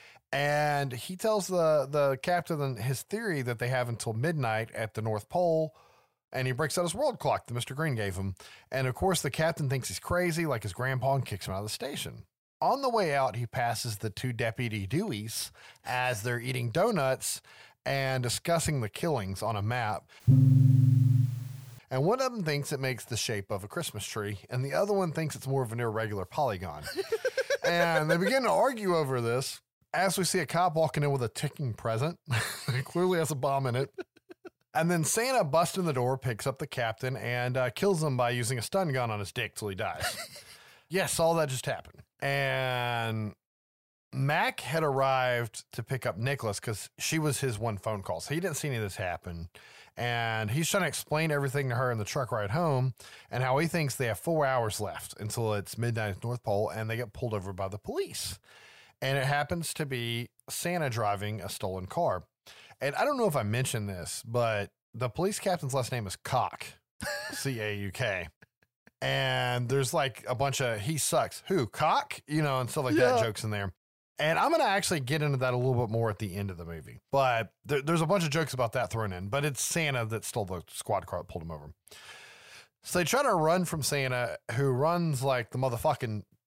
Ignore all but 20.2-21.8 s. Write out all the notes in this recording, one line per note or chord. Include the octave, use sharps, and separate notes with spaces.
A#2 C#3 C4